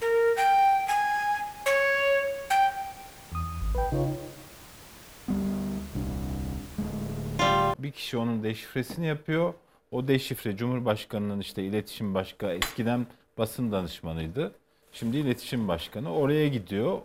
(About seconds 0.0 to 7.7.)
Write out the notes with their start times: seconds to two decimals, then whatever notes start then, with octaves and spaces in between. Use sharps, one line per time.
0.02 A#4
0.37 G5
0.88 G#5
1.66 C#5
2.50 G5
3.32 E2 D#6
3.61 G#1
3.75 A#1 B4 G5
3.92 C#3 D#4 F4 C#5
5.28 D2 G3 B3
5.93 D#1 C2 D4
6.78 D1 D2 G#3
7.39 G3 F4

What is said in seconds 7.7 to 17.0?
Bir kişi onun deşifresini yapıyor. O deşifre Cumhurbaşkanı'nın işte iletişim başkanı eskiden basın danışmanıydı. Şimdi iletişim başkanı oraya gidiyor.